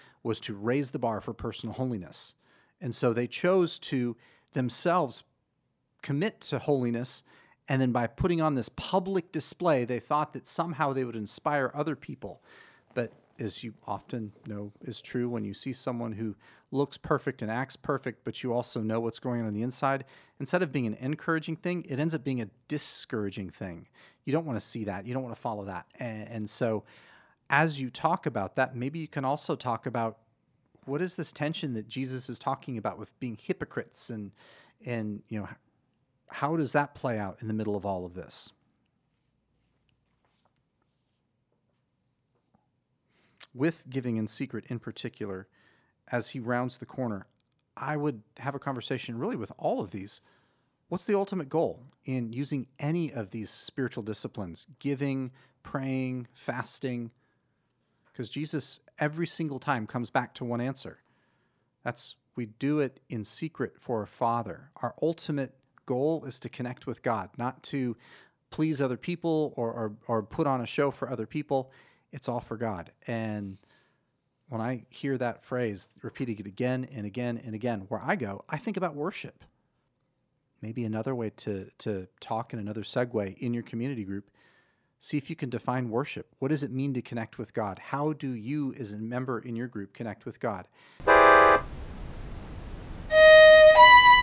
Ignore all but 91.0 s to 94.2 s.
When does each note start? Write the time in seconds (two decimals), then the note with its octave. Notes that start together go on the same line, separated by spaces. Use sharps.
91.07 E4 G4 G#4 B4 C5 D5
93.12 D#5
93.78 B5